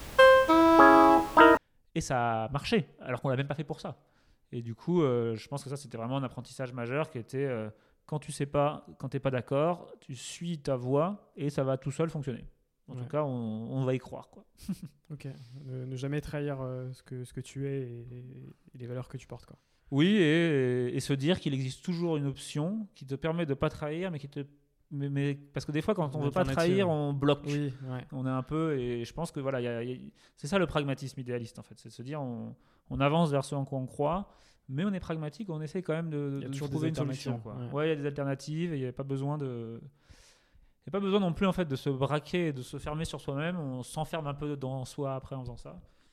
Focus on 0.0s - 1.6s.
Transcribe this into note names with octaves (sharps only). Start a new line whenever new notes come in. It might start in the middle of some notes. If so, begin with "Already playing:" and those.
C5
E4
C#4 G#4
D#4 E4 A#4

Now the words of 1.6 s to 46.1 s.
et ça a marché, alors qu'on l'a même pas fait pour ça. Et du coup, euh, je pense que ça, c'était vraiment un apprentissage majeur qui était euh, quand tu sais pas, quand tu n'es pas d'accord, tu suis ta voie et ça va tout seul fonctionner. En Ouais. tout cas, on, on va y croire. Quoi. Ok. Ne, ne jamais trahir euh, ce, que, ce que tu es et, et les valeurs que tu portes. Quoi. Oui, et, et se dire qu'il existe toujours une option qui te permet de pas trahir, mais qui te. Mais, mais- parce que des fois, quand on Une veut pas trahir, on bloque. Oui, ouais. On est un peu, et je pense que voilà, il y a- il y a- c'est ça le pragmatisme idéaliste en fait, c'est de se dire on, on avance vers ce en quoi on croit, mais on est pragmatique, on essaie quand même de, trouver une solution. Quoi. ouais. Ouais, il y a des alternatives il n'y a pas besoin de. Il n'y a pas besoin non plus en fait de se braquer, de se fermer sur soi-même. On s'enferme un peu dans soi après en faisant ça.